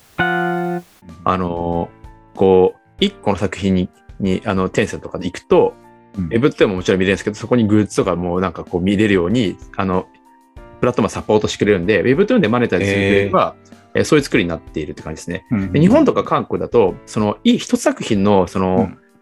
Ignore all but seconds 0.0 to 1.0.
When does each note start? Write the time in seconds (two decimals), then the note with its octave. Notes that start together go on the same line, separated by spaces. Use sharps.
0.19 F3 F4 F#5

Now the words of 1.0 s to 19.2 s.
あのーこう、一個の作品に、に、あの、テンセントとかで行くと、うん。ウェブってももちろん見れるんですけど、そこにグッズとかもなんかこう見れるように、あの、プラットフォームがサポートしてくれるんで、Webtoon でマネタイズするというは、えーそういう作りになっているって感じですね。うんで日本とか韓国だと、その、いい一作品の、その、うん